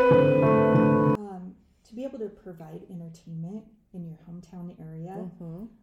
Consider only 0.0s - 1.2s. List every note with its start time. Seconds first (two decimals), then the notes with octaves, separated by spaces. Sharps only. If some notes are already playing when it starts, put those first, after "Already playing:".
Already playing: C4 B4
0.11 D3
0.42 A3
0.74 D3